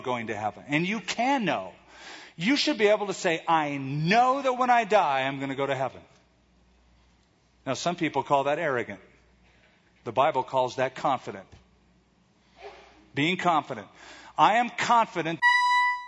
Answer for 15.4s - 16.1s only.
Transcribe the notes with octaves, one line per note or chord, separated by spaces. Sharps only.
B5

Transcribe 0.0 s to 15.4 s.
going to heaven. And you can know. You should be able to say, I know that when I die, I'm going to go to heaven. Now, some people call that arrogant. The Bible calls that confident. Being confident. I am confident